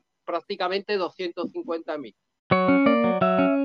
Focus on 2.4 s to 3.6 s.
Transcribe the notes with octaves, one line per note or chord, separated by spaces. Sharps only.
F#3 C#5
C#4
A#3 D5
F#3
F#3 E5
C#4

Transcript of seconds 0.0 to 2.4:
prácticamente 250 mil.